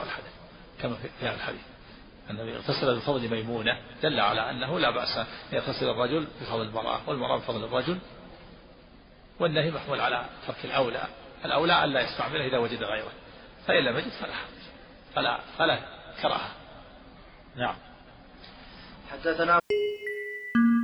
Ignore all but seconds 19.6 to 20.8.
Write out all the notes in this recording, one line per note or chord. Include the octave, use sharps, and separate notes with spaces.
G#4
B6
A#3